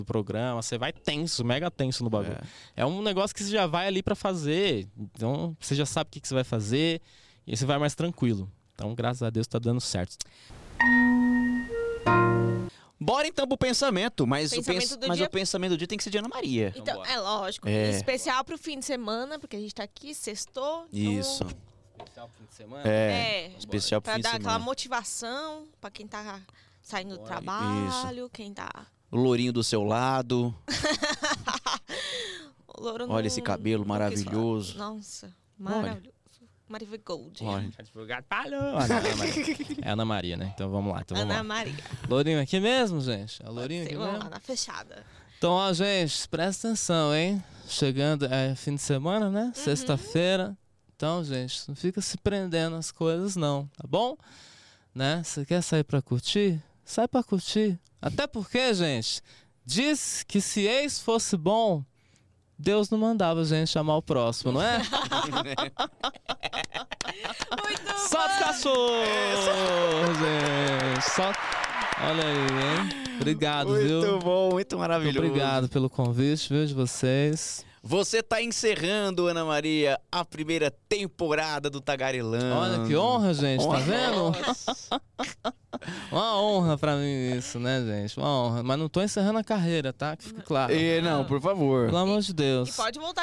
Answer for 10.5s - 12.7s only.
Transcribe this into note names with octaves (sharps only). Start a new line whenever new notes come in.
B3 A#5
A#4
A#2 F#3 D#4 F4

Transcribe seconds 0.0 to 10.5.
programa, você vai tenso, mega tenso no bagulho. É, um negócio que você já vai ali pra fazer, então você já sabe o que, que você vai fazer e você vai mais tranquilo. Então, graças a Deus tá dando certo.